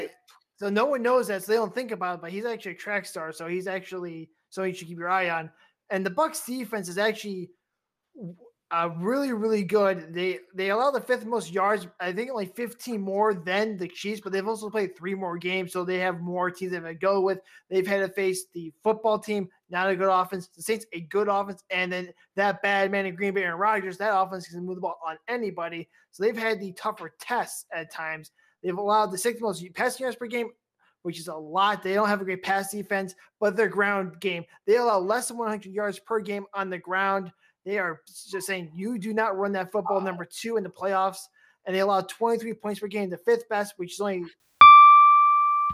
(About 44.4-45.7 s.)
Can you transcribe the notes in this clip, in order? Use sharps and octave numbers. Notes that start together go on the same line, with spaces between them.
D6